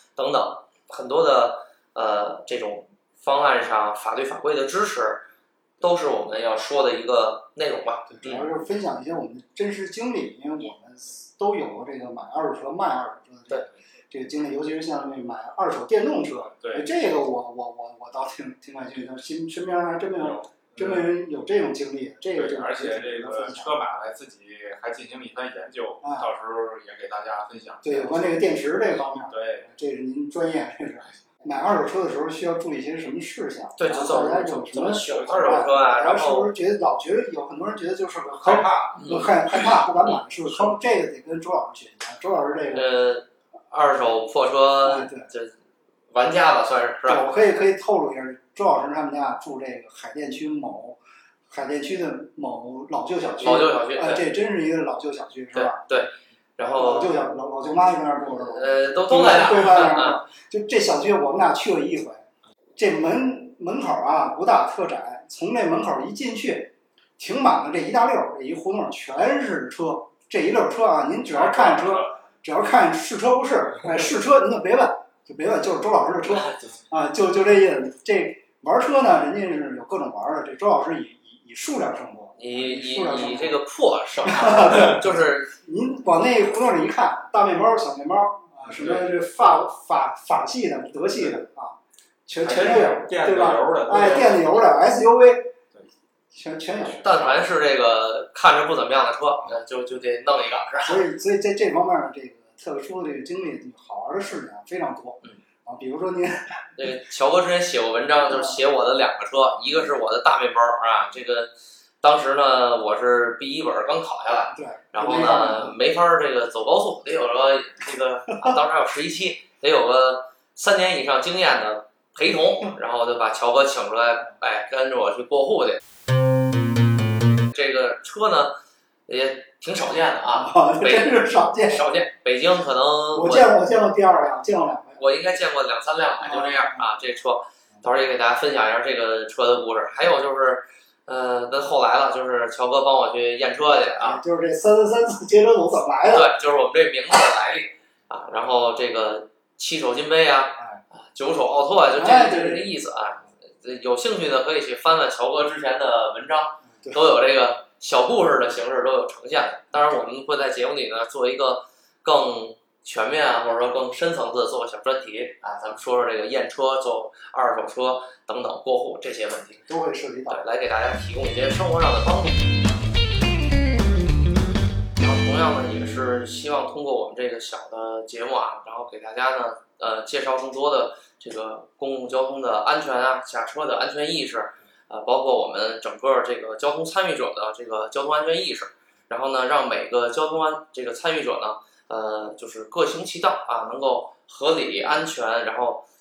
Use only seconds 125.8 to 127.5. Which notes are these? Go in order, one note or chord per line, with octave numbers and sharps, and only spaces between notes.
C3
A#2
A#2
A2
A#2
A#2